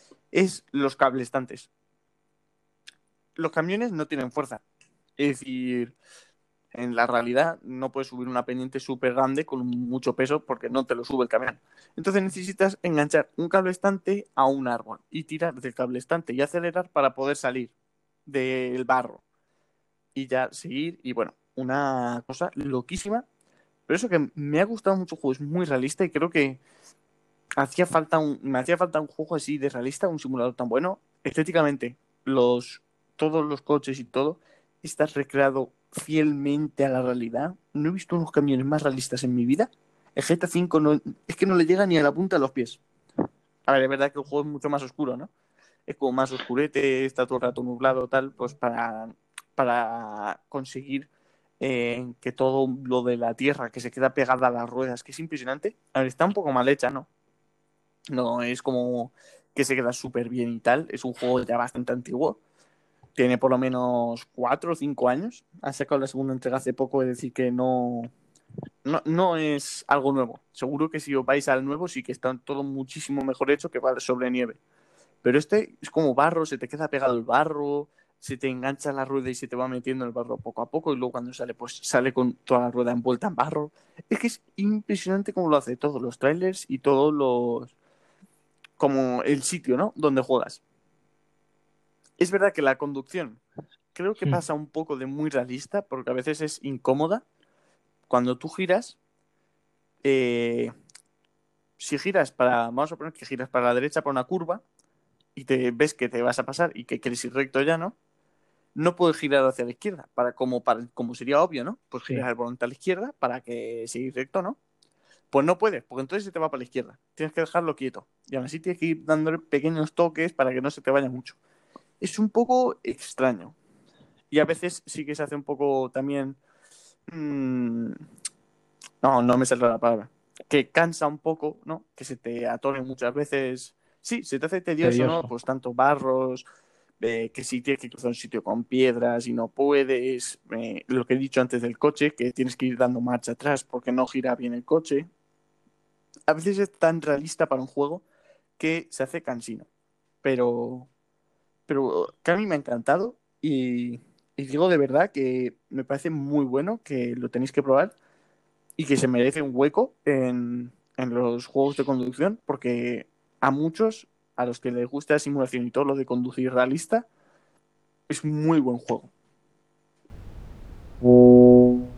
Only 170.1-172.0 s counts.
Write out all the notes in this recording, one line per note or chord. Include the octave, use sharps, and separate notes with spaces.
B2